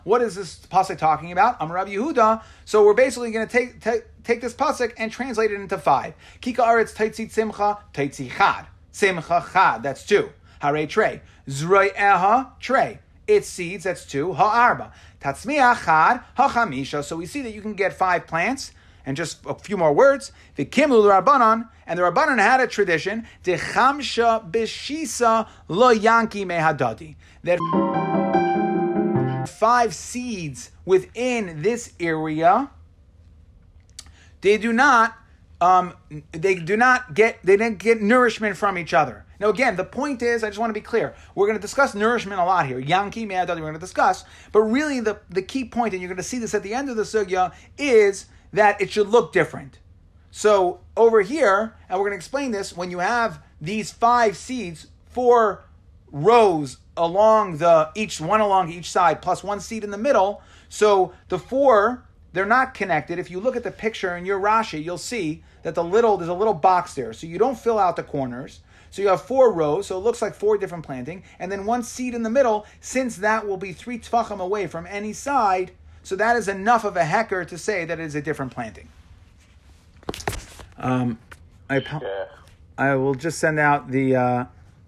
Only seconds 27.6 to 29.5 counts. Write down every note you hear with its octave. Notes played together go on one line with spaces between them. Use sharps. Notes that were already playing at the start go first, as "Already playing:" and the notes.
Already playing: E3 C6
G3 C#4 E4 A#5
E3 G5
G3 C#4 E4 E5
F3 G5
G#3 E4
F3
G#3 E4
C3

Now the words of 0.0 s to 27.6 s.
What is this pasuk talking about? I'm Rabbi Yehuda. So we're basically going to take, take take this pasuk and translate it into five. Kika aretz toitzi simcha, toitzi chad. Simcha chad, that's two. Hare trey. Zroyeha trey its seeds, that's two, ha'arba. Tatzmiach chad, ha'chamisha. So we see that you can get five plants, and just a few more words. The kimlu rabbanon, and the rabbanon had a tradition, dechamsha b'shisa lo yanki mehadadi, that